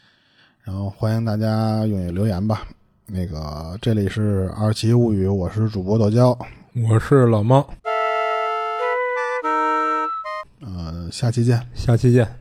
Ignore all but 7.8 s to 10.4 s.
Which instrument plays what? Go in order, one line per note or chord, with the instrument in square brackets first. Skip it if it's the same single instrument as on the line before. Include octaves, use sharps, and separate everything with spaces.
[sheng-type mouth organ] A4 F5 [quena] E5
[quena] B4
[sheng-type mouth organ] A5 D6
[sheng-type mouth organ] D#4 A#4 [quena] E6
[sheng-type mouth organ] D#5 C6